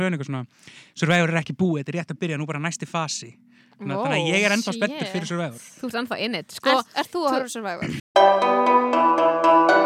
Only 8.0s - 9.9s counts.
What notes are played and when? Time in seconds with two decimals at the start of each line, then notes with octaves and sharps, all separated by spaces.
8.16 G3 G5
8.42 B3
8.66 B3
8.93 E3
9.18 E3
9.44 E3
9.69 G3 F#5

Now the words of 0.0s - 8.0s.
plön eitthvað svona Survivor er ekki búið, þetta er rétt að byrja nú bara næsti fasi Wow, þannig að ég er ennþá shit. spenntur fyrir Survivor. Þú ert ennþá in it. Sko, er, er þú að horfa á Survivor?